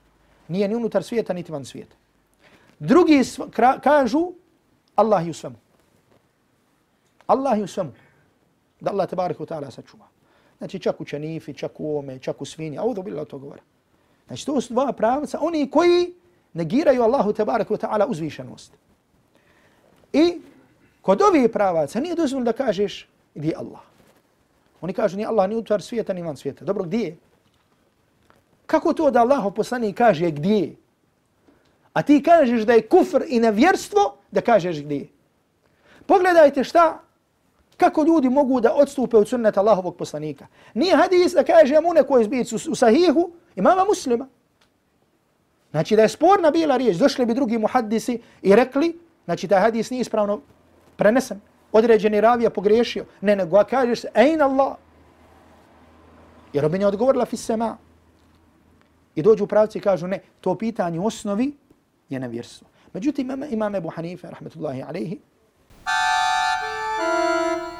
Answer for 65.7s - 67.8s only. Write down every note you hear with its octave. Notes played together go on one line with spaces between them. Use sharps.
F#5 G5 A5 D6 D#6 F6
A4 A5 D6
E4 F4 F5 F#6